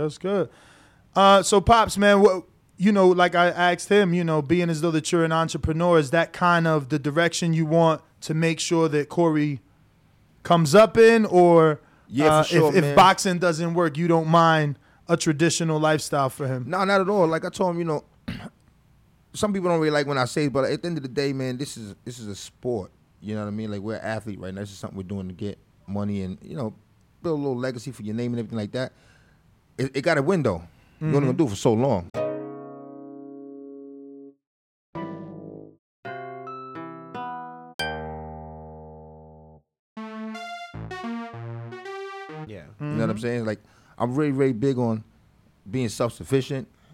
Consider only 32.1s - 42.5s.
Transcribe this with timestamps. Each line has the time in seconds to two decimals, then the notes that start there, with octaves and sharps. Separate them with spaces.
32.14 C#3 B3 D#4
34.95 G#1 E3 F#3 G3 E4 D5 E5 B5
36.05 C3 F#4 C5 F5
36.47 E6
36.75 E3
37.15 B3
37.79 D#2 G5 G6 G7
39.97 A3
40.34 F5
40.74 A1
40.91 F#4
41.04 A#3
41.33 A#2
41.72 F#4
41.85 G4
42.29 D#3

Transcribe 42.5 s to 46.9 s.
Yeah. You know what I'm saying? Like I'm really, really big on being self sufficient,